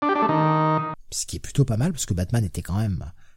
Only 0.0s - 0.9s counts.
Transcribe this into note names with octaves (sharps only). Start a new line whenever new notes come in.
D4
G4
D4
A3
D#3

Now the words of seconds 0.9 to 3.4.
ce qui est plutôt pas mal parce que Batman était quand même